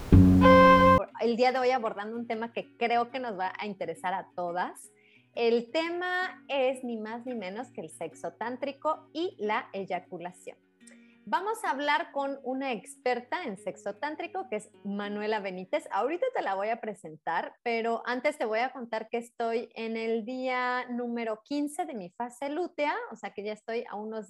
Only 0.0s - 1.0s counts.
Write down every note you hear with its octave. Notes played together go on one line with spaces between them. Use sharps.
F#2
C5